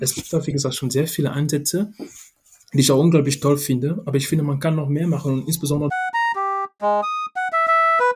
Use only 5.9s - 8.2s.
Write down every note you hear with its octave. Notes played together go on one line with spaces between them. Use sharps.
F#5
A#5
G4
G#3
D#6
F#5
E5
E5
B4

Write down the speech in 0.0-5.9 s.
es gibt da, wie gesagt, schon sehr viele Ansätze, die ich auch unglaublich toll finde, aber ich finde, man kann noch mehr machen und insbesondere